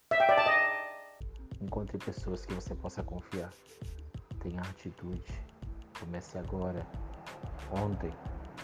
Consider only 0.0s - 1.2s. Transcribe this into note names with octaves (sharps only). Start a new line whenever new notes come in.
E5
G5
D5
A5
D#5